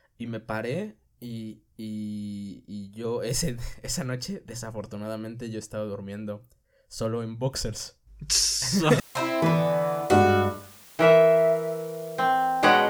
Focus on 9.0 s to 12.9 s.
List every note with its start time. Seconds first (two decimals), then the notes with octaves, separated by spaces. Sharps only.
9.15 C4 D#4 E4
9.42 D3 E3 B3
10.10 G2 G#3 F#4
10.99 E3 A#4 E5
12.18 C4
12.63 B2 G#3 C#4 D#5 F#5 A#5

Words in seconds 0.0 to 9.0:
Y me paré y, y, y yo ese, esa noche, desafortunadamente, yo estaba durmiendo solo en boxers.